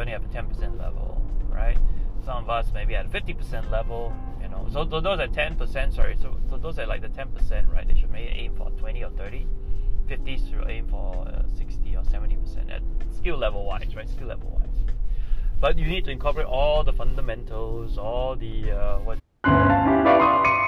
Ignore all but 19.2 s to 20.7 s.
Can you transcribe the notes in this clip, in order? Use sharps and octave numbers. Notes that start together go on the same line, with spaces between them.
G1 D2 B3 C#4 C6 F#6
F5 A5
C#4 E4 G4
E4 G4 B4 D5 F5 C#6
B5 C6 D#6
C6 D6 C#7 D#7